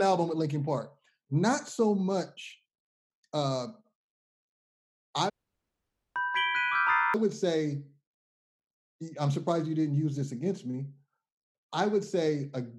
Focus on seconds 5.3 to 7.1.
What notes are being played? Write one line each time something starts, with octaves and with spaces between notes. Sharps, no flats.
B5 G6
B5 G#6 B6 D7 F#7 G7
F#6 B6 D#7
D6 E6 F6 G6
A#5 B5 D#6 A6 C7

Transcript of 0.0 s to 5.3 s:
album with Linkin Park. Not so much uh, I